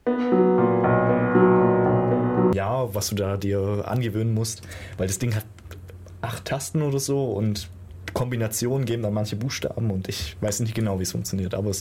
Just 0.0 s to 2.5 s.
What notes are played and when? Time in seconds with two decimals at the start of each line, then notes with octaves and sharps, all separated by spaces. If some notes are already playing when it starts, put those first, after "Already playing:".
0.07 B3
0.32 F#3
0.58 A#2
0.84 B1
1.09 B3
1.35 F#3
1.61 A#2
1.86 B1
2.11 B3
2.37 F#3